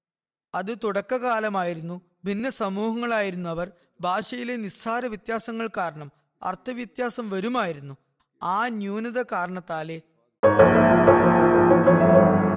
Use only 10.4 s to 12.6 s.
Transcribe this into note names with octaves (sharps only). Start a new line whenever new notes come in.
G#2 C#5
A#1 C#5
G#2 E5
F3 C5
A#1 C#5
F3 C5
F3
G#2
E3 C#5
F2 C#5
G1 E5
G1 C#5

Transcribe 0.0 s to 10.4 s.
അത് തുടക്കകാലമായിരുന്നു. ഭിന്ന സമൂഹങ്ങളായിരുന്നു അവർ. ഭാഷയിലെ നിസ്സാര വ്യത്യാസങ്ങൾ കാരണം അർത്ഥവ്യത്യാസം വരുമായിരുന്നു. ആ ന്യൂനത കാരണത്താലെ